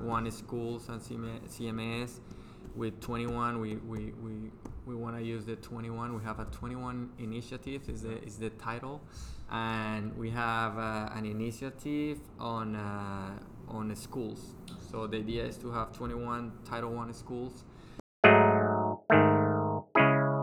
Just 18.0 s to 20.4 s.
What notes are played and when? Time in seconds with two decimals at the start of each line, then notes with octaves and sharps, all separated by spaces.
18.24 G#2 F#3 A3 D#4 G#4
19.10 G#2 D#3 A3
19.95 C#3 G#3 C#4 E4 G#4